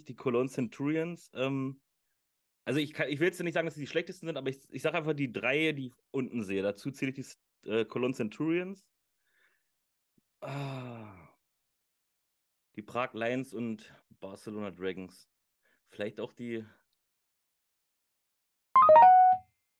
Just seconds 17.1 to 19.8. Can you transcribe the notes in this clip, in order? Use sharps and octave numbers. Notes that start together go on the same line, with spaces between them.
C6
D#6
D#5
A#5
F#5